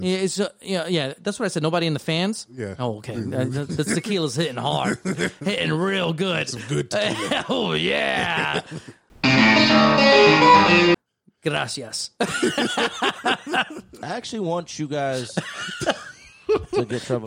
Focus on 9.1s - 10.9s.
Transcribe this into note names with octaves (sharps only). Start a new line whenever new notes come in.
C3
A2
D#4
D2
C#4
G#3
D#3
B4
G2
F3